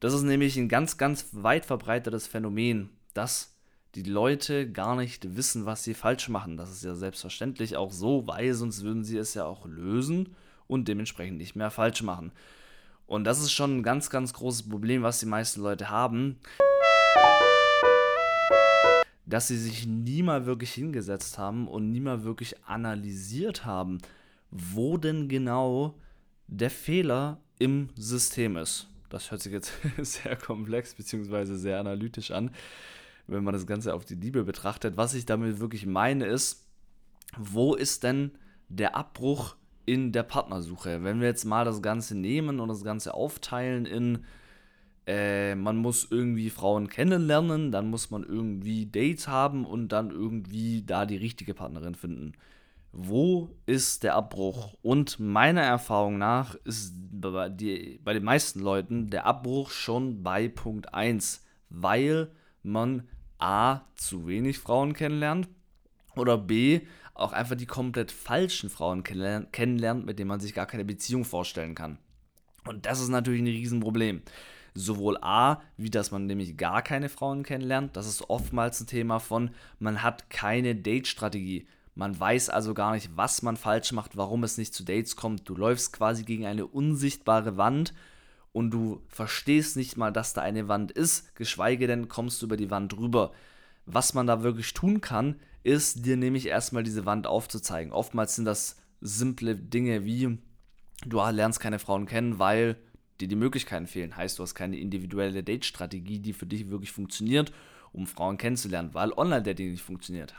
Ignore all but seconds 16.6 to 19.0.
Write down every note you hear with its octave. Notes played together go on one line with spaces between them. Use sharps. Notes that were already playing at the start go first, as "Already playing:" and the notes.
Already playing: C#5
E5
D5 F#5
G#5
B4
B4 D5
E5
C#5 E5
B4